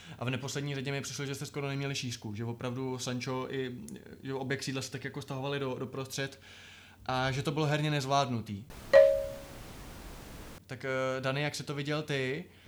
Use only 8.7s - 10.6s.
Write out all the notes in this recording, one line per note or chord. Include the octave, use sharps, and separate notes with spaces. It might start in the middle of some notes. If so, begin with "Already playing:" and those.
C#5 D#5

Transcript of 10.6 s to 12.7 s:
Tak uh, Dany, jak se to viděl ty